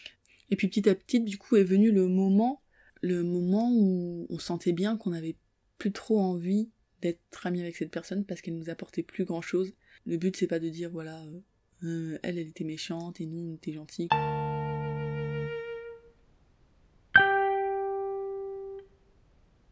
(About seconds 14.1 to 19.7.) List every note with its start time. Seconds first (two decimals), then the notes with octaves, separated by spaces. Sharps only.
14.12 D2 A#4 A5
17.16 G4 G5 G6